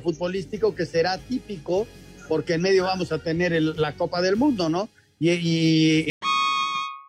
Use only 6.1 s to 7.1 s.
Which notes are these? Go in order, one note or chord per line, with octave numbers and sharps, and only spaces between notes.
C#6 D#6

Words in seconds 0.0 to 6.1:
futbolístico que será típico, porque en medio vamos a tener la Copa del Mundo, ¿no? Y,